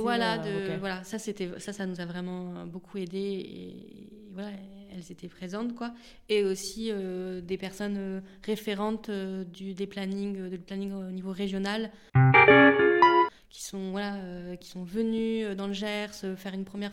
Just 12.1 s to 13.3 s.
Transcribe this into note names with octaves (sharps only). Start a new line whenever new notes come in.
C3
G4 G#4 A#4
C#4 G#4 D5
F4
B5